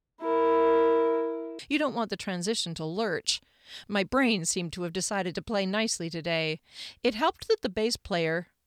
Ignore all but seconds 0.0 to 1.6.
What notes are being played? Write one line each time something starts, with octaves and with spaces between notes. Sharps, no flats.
E4 A#4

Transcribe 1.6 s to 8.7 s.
You don't want the transition to lurch. My brain seemed to have decided to play nicely today. It helped that the bass player,